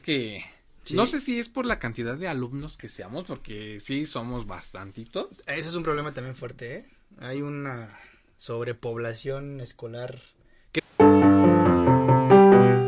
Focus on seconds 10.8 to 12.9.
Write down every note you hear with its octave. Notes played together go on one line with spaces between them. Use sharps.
G2 A4
G2
F3
F2
C3
C3
G3 G4
B2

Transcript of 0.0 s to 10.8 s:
que. Sí. No sé si es por la cantidad de alumnos que seamos, porque sí somos bastantitos. Eso es un problema también fuerte, ¿eh? Hay una sobrepoblación escolar que